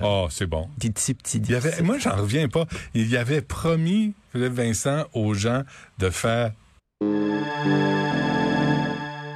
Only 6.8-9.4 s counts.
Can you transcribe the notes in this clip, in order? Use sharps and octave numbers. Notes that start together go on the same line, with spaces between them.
G#2 D3 A5 G#6
G2
F1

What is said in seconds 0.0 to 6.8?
Oh, c'est bon. Des petits, petits Il y avait, moi, j'en reviens pas. Il y avait promis, Philippe Vincent, aux gens de faire